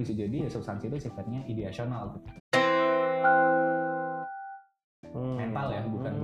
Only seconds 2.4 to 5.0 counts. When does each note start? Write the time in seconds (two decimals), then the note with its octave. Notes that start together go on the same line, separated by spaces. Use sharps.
2.53 E3 C4 A#6
3.24 G5 F6 F#6